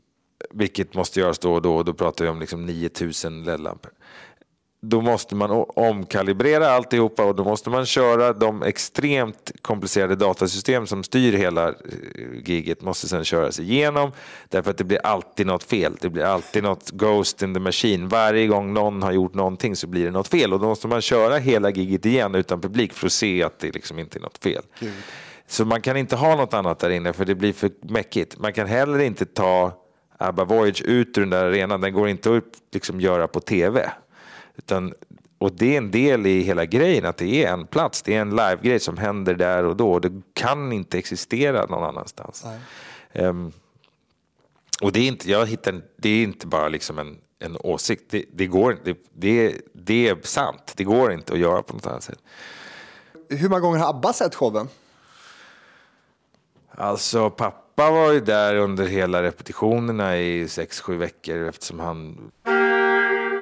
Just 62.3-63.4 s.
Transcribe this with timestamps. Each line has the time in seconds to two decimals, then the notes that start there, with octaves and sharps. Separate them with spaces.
62.47 A#3 G4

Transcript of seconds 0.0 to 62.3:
vilket måste göras då och då, och då pratar vi om liksom 9000 LED-lampor då måste man omkalibrera alltihopa och då måste man köra de extremt komplicerade datasystem som styr hela eh, giget måste sedan köras igenom därför att det blir alltid något fel. Det blir alltid något ghost in the machine. Varje gång någon har gjort någonting så blir det något fel och då måste man köra hela giget igen utan publik för att se att det liksom inte är något fel. Gud. Så man kan inte ha något annat där inne för det blir för mäckigt. Man kan heller inte ta Abba Voyage ut ur den där arenan. Den går inte att liksom göra på tv. Utan, och det är en del i hela grejen, att det är en plats, det är en live-grej som händer där och då. Det kan inte existera någon annanstans. Um, och det är inte, jag hittar, det är inte bara liksom en, en åsikt, det, det går det, det, det är sant. Det går inte att göra på något annat sätt. Hur många gånger har Abba sett showen? Alltså pappa pappa var ju där under hela repetitionerna i sex, sju veckor eftersom han